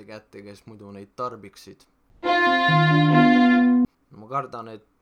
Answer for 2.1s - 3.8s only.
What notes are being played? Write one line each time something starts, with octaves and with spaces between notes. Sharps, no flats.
D#4 F4
C4
D#3
D4
B3 F4
B3
B3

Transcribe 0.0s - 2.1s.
kätte, kes muidu neid tarbiksid.